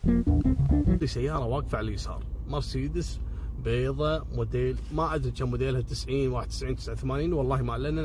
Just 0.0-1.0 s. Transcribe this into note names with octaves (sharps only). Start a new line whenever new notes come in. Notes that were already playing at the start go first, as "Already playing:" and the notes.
E1 F3 A#3
A1 D#2 D4
D#1 C#2 C4
D1 C#3
C#2 A3 D4
F#1 B1 E3 F#3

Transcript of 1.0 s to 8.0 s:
لي سيارة واقفة على اليسار. مرسيدس بيضة موديل ما أدري كم موديلها 90 91 89 والله ما لأن